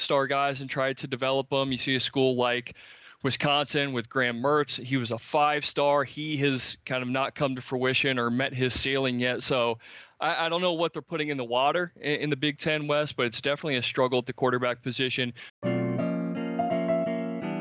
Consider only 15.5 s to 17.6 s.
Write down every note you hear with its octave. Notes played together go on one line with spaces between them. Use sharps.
B2 F#3 A3 C4 F4 D5
F3 A#3 C#4 D#5
F3 A#3 C#4
F5
F3 A#3 C#4 E5
E5
F3 A#3 C#4
E3 G3 B3 D4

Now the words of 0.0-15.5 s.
star guys and tried to develop them. You see a school like Wisconsin with Graham Mertz. He was a five star. He has kind of not come to fruition or met his ceiling yet. So I, I, don't know what they're putting in the water in, in, the Big Ten West, but it's definitely a struggle at the quarterback position.